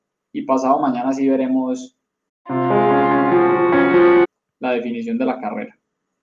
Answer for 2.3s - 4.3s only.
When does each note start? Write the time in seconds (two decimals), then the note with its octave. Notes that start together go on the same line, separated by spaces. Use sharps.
2.49 C3 F4
2.70 G#3
2.91 C#4
3.11 C#4
3.31 F3 F#4
3.52 F3
3.72 C#4
3.93 F3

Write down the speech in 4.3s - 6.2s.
la definición de la carrera.